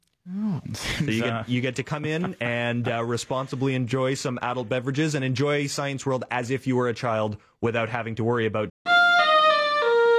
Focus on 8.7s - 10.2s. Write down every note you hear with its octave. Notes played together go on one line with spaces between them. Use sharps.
F5
D#5
D5
A#4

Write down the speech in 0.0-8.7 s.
So you get, you get to come in and uh, responsibly enjoy some adult beverages and enjoy Science World as if you were a child without having to worry about